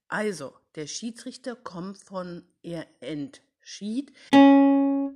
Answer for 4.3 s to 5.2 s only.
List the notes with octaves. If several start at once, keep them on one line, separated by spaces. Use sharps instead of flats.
C#4